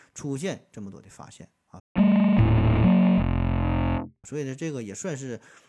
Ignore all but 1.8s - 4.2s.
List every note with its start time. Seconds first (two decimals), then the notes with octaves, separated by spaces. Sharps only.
1.98 G3 A3
2.38 D#1 A2
2.84 F#3 A#3
3.17 F1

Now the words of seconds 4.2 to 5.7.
所以呢，这个也算是